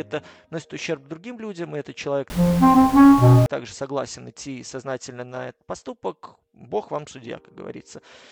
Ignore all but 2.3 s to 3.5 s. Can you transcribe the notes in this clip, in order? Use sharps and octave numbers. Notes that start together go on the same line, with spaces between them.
F3
C4
C4
C#4
B2